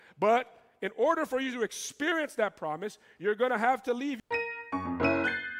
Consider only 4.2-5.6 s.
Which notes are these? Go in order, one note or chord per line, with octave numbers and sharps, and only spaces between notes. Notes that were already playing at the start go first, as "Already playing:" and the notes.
A#4 A#6 D#7
F#2 C#6
F2
F#1 C#4 E4 D#7
F#6 G6 A6 C7